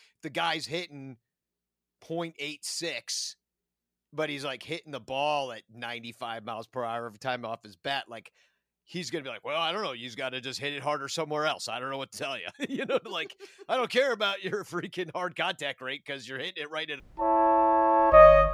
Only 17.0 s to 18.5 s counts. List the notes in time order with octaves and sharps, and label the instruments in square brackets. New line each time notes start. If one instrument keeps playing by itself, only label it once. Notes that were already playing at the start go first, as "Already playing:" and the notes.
[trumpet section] E4 C#5 A5
[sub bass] G#1 [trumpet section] C#5 D#5